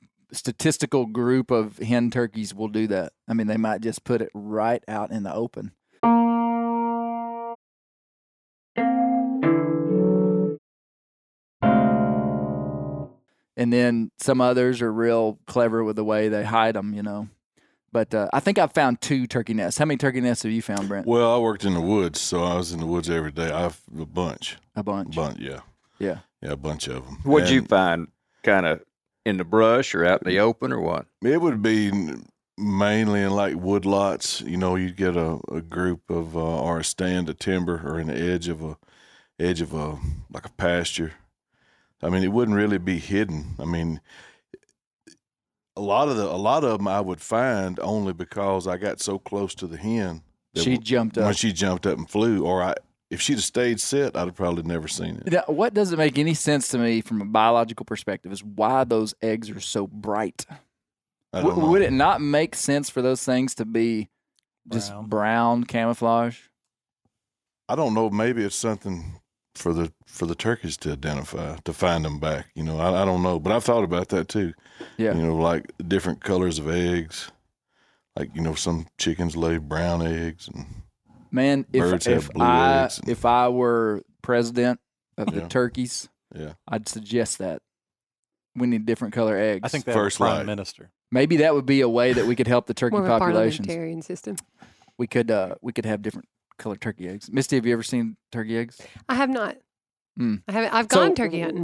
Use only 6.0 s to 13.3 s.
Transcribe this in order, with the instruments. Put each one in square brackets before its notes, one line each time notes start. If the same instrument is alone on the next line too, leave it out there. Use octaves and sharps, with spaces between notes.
[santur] A#3
[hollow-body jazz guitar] A#3 [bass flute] C4 [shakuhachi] F5
[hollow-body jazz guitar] D3 E3 [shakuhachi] E4
[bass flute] F#3 [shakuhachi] A4
[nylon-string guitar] D2 C3 G#3 C5 F5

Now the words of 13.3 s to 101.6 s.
and then some others are real clever with the way they hide them. You know, but uh, I think I've found two turkey nests. How many turkey nests have you found, Brent? Well, I worked in the woods, so I was in the woods every day. I've a bunch, A bunch. bunch, yeah, Yeah. yeah, a bunch of them. what'd you find? Kind of in the brush or out in the open or what? It would be mainly in like woodlots. You know, you'd get a, a group of uh, or a stand of timber or in the edge of a edge of a like a pasture. I mean, it wouldn't really be hidden. I mean, a lot of the a lot of them I would find only because I got so close to the hen. She w- jumped when up. she jumped up and flew, or I if she'd have stayed sit, I'd have probably never seen it. Now, what doesn't make any sense to me from a biological perspective is why those eggs are so bright. I W- don't know. would it not make sense for those things to be just Brown. brown camouflage? I don't know. Maybe it's something for the for the turkeys to identify to find them back. You know, I, I don't know, but I've thought about that too. Yeah. You know, like different colors of eggs. Like you know, some chickens lay brown eggs, and Man, if Birds have if blue I eggs and- if I were president of the Yeah. turkeys, yeah, I'd suggest that we need different color eggs. I think that First prime light. minister. maybe that would be a way that we could help the turkey More of parliamentarian system. We could uh we could have different colored turkey eggs. Misty, have you ever seen turkey eggs? I have not. Mm. I haven't. I've So gone turkey hunting.